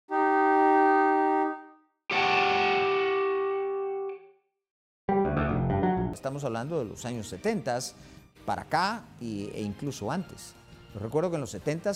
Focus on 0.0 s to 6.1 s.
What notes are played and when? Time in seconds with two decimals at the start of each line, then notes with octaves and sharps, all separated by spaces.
0.10 D#4 G4
2.11 G4 C#5 F#5 G5 A5
5.09 G3
5.25 D2
5.37 D2
5.49 F1
5.70 G2
5.83 F#3
5.97 A#1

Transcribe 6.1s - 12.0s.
estamos hablando de los años 70 para acá e incluso antes. Recuerdo que en los 70